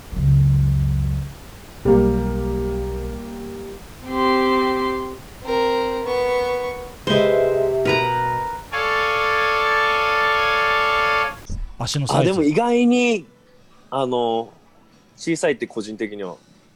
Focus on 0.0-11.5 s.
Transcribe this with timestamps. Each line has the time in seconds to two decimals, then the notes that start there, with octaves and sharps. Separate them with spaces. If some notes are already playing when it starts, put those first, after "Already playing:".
0.12 C#2 F#2
1.85 B1 G3 A#3
4.07 C4 G4 C6
5.43 C4 A#4
6.04 B3 C#6
7.07 C3 G#3 B4 C5 D#5 E5
7.85 B2 A#4 B4 A#5
8.72 A4 C#5 D5 F5 G#5